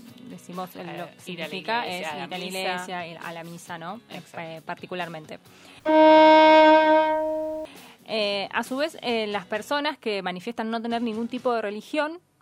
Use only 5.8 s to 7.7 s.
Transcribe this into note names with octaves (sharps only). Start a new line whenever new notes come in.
D#4